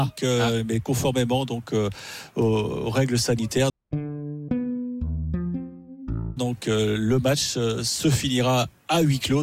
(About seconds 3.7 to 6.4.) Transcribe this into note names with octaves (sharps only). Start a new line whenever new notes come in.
D3
B3
D#2
F3
C4
A1